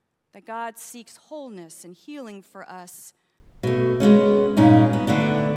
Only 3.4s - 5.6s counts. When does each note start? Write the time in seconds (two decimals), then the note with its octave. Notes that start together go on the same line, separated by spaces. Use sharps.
3.63 B2 A3
4.00 G#3 A3 B3 C#4
4.57 G2 A#2 C#4 D#4
4.93 B3
5.07 D3 A3 B3 D4